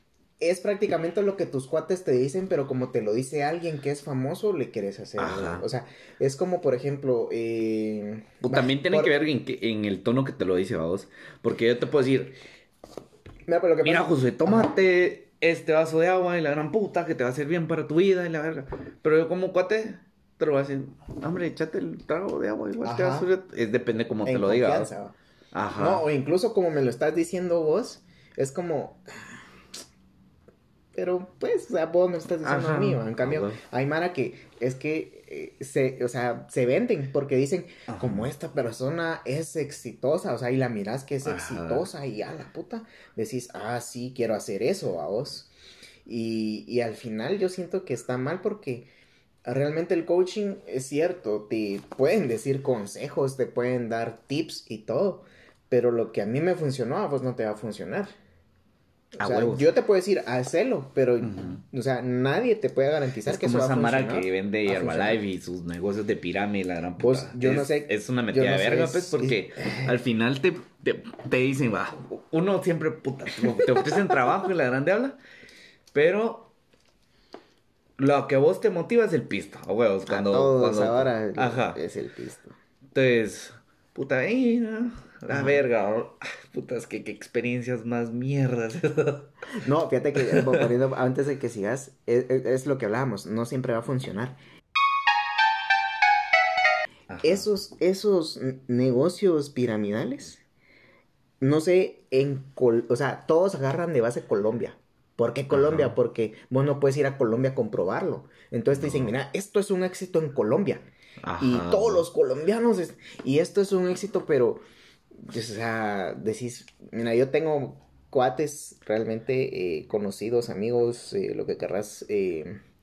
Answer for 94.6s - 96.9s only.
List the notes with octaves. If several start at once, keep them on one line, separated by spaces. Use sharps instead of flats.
C#6 D#6
G#5 A#5
G5 A5
G5 A5
F#5 G#5
E5 F#5
F#5
D#5 F5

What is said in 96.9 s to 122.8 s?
Ajá. Esos, esos negocios piramidales, no sé, en Col- o sea, todos agarran de base Colombia. ¿Por qué Colombia? Ajá. Porque vos no puedes ir a Colombia a comprobarlo. Entonces te dicen, mira, esto es un éxito en Colombia. Y todos los colombianos, es- y esto es un éxito, pero, o sea, decís, mira, yo tengo cuates realmente eh, conocidos, amigos, eh, lo que querrás, eh,